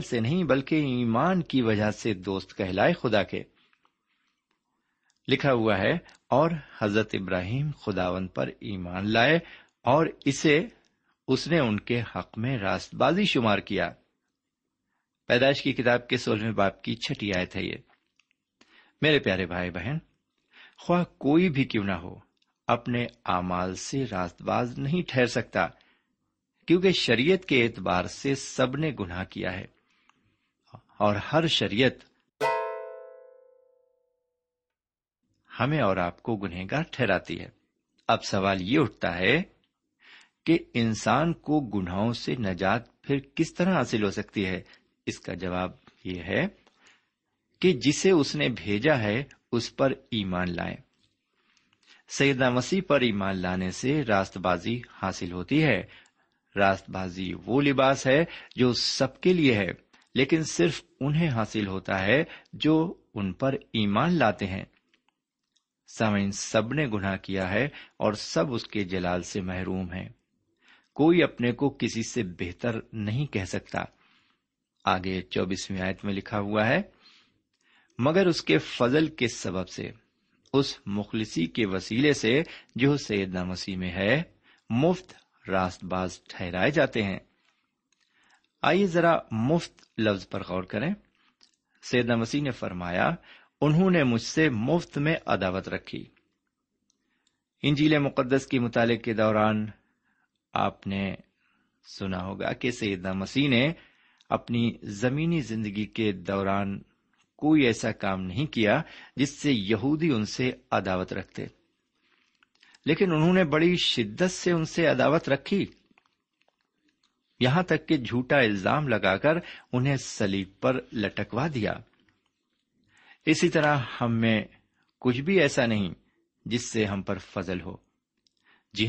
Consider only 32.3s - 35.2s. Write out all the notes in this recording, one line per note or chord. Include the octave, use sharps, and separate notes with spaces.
A4 B4 C5 E5 G#5 A#5